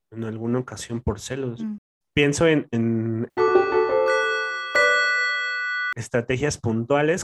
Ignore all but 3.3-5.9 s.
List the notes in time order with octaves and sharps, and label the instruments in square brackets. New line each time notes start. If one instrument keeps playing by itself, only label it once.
[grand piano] F#4 A4 [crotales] D6 F#6 B6
[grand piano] F#4
G4
F#4 A4
A4 C5
[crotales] D6 F#6 B6
[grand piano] B4 D5 [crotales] D6 F#6 B6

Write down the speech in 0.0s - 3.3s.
en alguna ocasión por celos. Mm. Pienso en, en